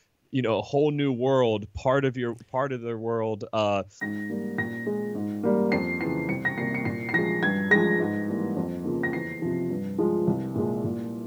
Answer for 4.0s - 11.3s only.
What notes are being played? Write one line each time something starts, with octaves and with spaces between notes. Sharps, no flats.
G#2 A#6
G3 A#3
A#2 A#6
G#3
G#2
G3 A#3
F2 C7
C#3 E3 C7
C2 C#7
A#6
C3 G3 A#3 C7
C#7
A#2 C7
C7
F3 G#3 A#6
G2 G#6
F3 G#3 A#6
G#2
E3 G3 A#3
F2
C#3 F3 A#3
A#6
E2 C7
C3 F3
G2
F3 G#3
C2
A#2 G#3
A#2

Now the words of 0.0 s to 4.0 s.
you know, a whole new world, part of your part of their world, uh,